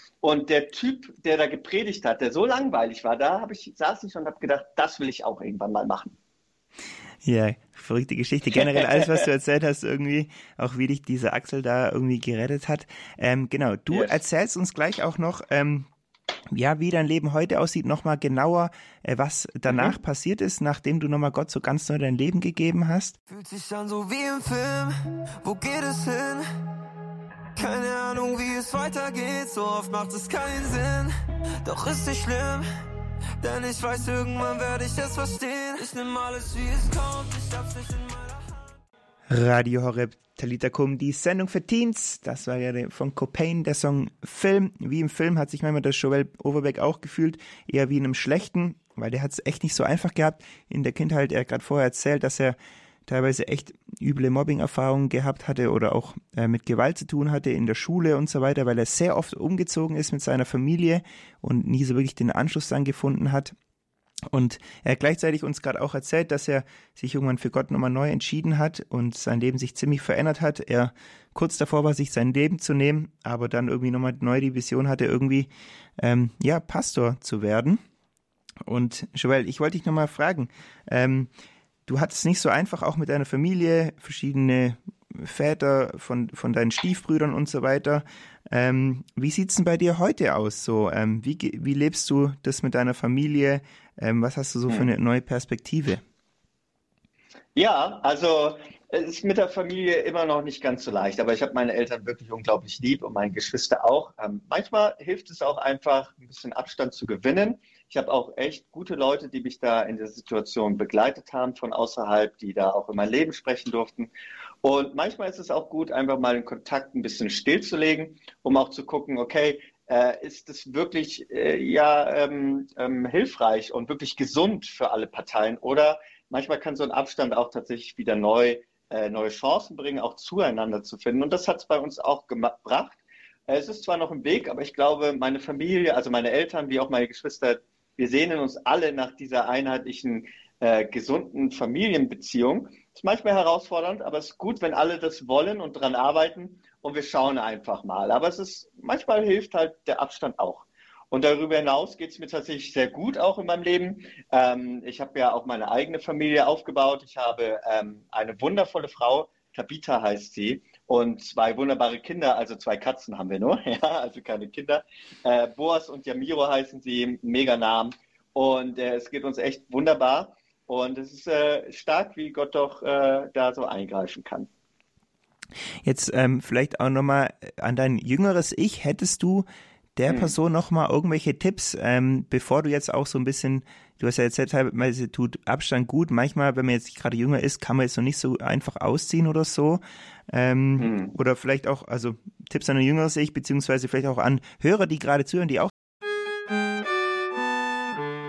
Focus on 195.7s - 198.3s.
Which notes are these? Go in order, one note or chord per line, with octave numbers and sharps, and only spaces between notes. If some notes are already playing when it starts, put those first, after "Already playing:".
G#4 G#5
G#3 G5
F#4 D5
B3 A5
D3